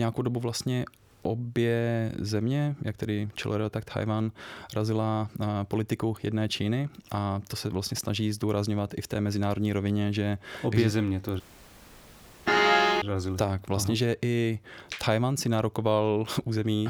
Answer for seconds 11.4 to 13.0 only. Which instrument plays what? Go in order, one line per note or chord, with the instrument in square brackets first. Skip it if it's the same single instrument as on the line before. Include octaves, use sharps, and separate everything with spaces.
[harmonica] F#3 G#3 [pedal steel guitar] F4 G#4 F5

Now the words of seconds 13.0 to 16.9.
razily. Tak, vlastně, Aha. že i Tajvan si narokoval území